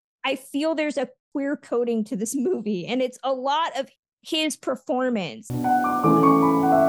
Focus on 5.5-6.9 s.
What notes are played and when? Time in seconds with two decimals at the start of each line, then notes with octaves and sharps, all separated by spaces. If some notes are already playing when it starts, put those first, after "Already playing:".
Already playing: B2 D4
5.64 F#5
5.84 D6
6.04 E3 A3 C#4 D6
6.23 C#6
6.42 B5
6.63 F#5
6.72 E5